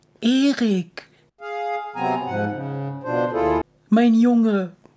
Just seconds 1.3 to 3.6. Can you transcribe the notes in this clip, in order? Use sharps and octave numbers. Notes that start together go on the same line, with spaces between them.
G#4 F5
C3 F#3 B3 C4 G#5 A#5
G#2 F3 F#5
C#3
B2 F3 D4 C5
D#2 E4 F4 G#4 A4